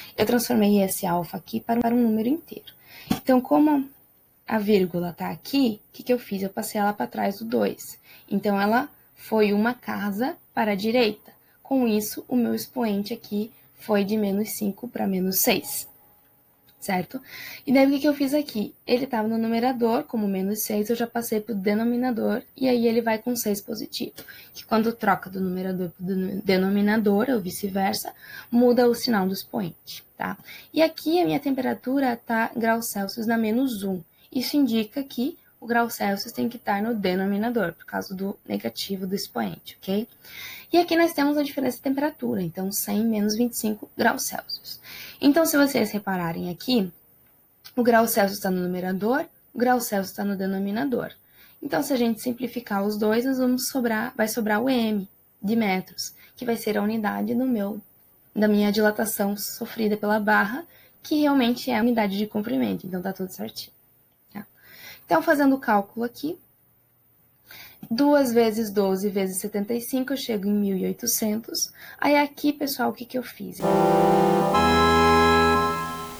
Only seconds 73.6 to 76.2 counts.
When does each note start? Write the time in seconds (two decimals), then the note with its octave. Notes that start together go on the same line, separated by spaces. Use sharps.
73.61 E3 F3 G3
74.54 E2 G#5 C6 E6